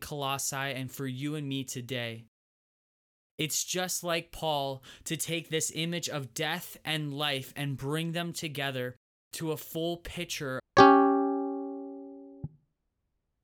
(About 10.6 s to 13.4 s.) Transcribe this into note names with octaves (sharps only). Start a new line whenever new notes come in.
C#4 G4 C#5